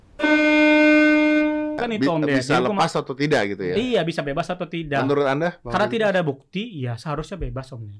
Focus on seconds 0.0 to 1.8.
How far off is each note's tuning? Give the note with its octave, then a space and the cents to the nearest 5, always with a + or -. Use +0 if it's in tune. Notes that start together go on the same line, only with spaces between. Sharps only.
D#4 -45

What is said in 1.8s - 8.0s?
Kan itu Om Ded. bisa Dihukum lepas atau tidak gitu ya. Iya, bisa bebas atau tidak. Menurut Anda? Karena tidak ada bukti, ya seharusnya bebas Om Ded.